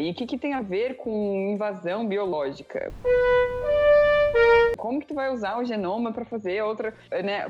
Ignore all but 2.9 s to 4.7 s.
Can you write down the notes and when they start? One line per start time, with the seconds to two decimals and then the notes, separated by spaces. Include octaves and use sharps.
3.05 B4
3.63 D5
4.34 A#4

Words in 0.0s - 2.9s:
E o que, que tem a ver com invasão biológica?